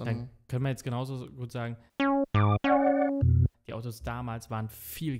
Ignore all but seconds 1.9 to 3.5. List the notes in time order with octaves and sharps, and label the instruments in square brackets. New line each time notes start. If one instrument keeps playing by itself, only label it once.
[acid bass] C#4
[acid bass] G#2 [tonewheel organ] D6
[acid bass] C#4 [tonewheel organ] D5 F#5
[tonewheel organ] F2 B2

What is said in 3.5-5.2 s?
die Autos damals waren viel